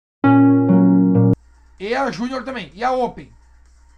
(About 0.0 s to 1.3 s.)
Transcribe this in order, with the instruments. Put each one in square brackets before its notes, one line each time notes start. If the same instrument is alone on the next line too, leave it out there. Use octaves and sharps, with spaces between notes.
[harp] A#2 [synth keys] C#4
[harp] F#3 A#3
A#2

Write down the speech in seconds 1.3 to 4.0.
E a Júnior também. E a Open.